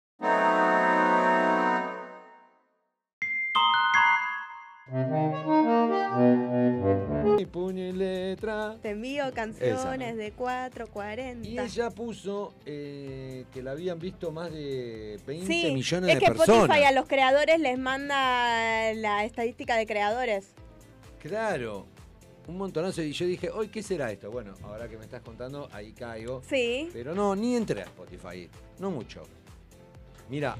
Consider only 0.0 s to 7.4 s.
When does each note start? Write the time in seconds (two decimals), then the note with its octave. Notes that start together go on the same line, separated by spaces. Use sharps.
0.22 F#3 A3 B3 C4 D#4
3.22 C7
3.55 A#5 C6 D#6 G7
3.74 F#6
3.94 A#5 B5 C#6 G#6 C7
4.89 C3
5.07 D#3
5.32 C#5
5.45 D#4
5.63 A#3
5.89 G4
6.11 B2
6.45 B2
6.76 G2
7.02 D2
7.24 G#4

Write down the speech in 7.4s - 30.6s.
mi puño y letra. Te envío canciones de 440. Y ella puso eh, que la habían visto más de 20 Sí, millones es de que personas. Spotify a los creadores les manda la estadística de creadores. Claro, un montonazo. Y yo dije, hoy, ¿qué será esto? Bueno, ahora que me estás contando, ahí caigo. Sí. Pero no, ni entré a Spotify. No mucho. Mira,